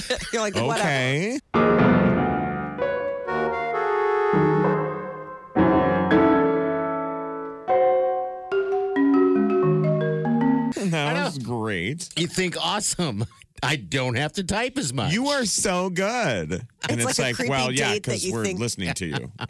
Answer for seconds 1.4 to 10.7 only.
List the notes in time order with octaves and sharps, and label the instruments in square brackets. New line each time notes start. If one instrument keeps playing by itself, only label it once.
[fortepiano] D#2 F3 A#3 G#4 D6
C2 F2 B2 F3 A3 B3
D2
B4 C#5
[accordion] D#2 F#4 A#4
F5
F#4 G#4 A4
[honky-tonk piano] D#3 F#3
C5
[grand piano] F#2 C#3 E3 F#3 C4
E3 C#4 E4 A4 D5 G#6
F#4 C5
[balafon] G4
F#5
C#4
F#4
G#3
F#4
D#3
D#5
A#4
A#3
C4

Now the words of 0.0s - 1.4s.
You're like, whatever. Okay.